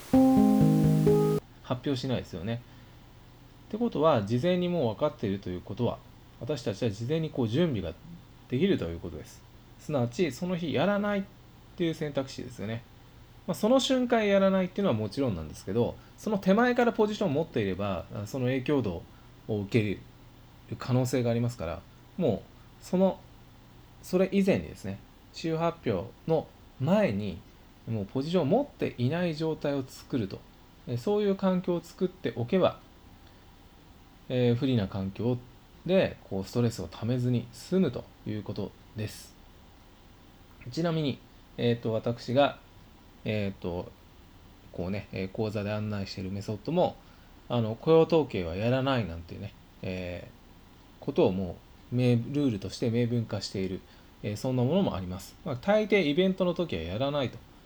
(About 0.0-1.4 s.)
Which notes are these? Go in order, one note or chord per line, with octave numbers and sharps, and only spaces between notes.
C4
G#3
D#3
D#3
G#4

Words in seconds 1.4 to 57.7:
発表しないですよね。ってことは、事前にもう分かっているということは、私たちは事前にこう準備ができるということです。すなわち、その日やらないっていう選択肢ですよね。まあ、その瞬間やらないっていうのはもちろんなんですけど、その手前からポジションを持っていれば、その影響度を受ける可能性がありますから、もうその、それ以前にですね、週発表の前に、もうポジションを持っていない状態を作ると、そういう環境を作っておけば、えー、不利な環境でこうストレスをためずに済むということです。ちなみに、えっ、ー、と私が、えっ、ー、とこうね、え講座で案内しているメソッドもあの雇用統計はやらないなんてね、えー、ことをもうルールとして明文化している、えー、そんなものもあります。まあ、大抵イベントの時はやらないと